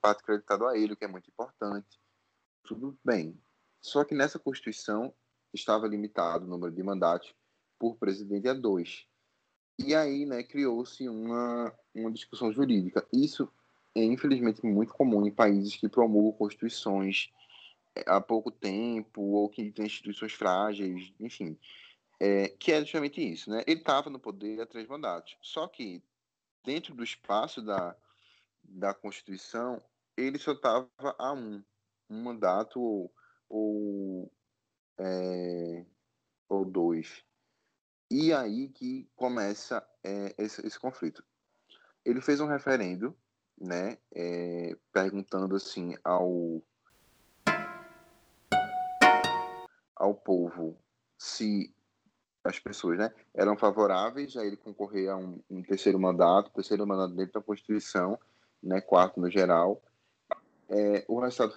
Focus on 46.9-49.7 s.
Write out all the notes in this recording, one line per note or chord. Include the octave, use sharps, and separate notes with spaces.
E4 F4
F#5
F4 F#4 A#4 D#5
A#5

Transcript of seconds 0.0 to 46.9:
parte acreditado a ele, o que é muito importante. Tudo bem. Só que nessa Constituição estava limitado o número de mandatos por presidente a dois. E aí, né, criou-se uma, uma discussão jurídica. Isso é, infelizmente, muito comum em países que promulgam constituições há pouco tempo ou que tem instituições frágeis, enfim, é, que é justamente isso, né? Ele estava no poder há três mandatos, só que dentro do espaço da, da Constituição ele só estava a um, um mandato ou, ou, é, ou dois. E aí que começa é, esse, esse conflito. Ele fez um referendo, né, é, perguntando assim ao